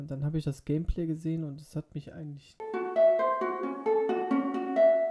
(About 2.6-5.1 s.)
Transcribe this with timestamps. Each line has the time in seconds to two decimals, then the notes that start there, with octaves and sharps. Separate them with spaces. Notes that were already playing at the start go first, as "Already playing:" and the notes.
Already playing: A4
2.74 F#4
2.96 E5
3.19 C5
3.41 F#4
3.63 C#4
3.86 A4
4.09 F#4
4.31 C#4
4.54 F#4
4.76 E5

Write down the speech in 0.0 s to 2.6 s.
dann habe ich das Gameplay gesehen und es hat mich eigentlich